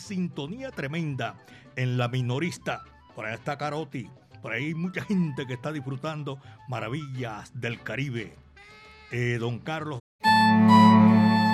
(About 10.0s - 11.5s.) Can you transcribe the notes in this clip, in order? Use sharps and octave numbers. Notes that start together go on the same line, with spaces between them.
A2 F#3 A3 A5
B5
A5